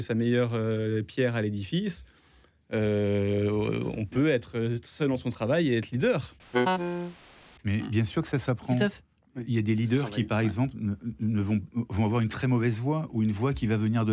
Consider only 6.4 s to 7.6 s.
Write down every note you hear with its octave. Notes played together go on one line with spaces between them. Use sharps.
B2
F#3
F3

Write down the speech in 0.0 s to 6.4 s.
sa meilleure euh, pierre à l'édifice, euh, on peut être seul dans son travail et être leader.